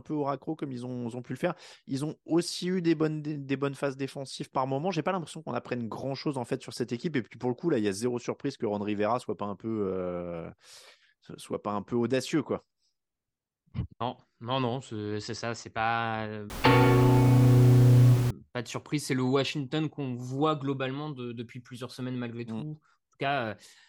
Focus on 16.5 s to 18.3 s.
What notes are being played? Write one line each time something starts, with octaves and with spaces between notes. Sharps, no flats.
B2 C#4 F#4 A#4 B4 A5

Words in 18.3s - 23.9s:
pas de surprise. C'est le Washington qu'on voit globalement depuis plusieurs semaines malgré mm. tout. En tout cas, euh,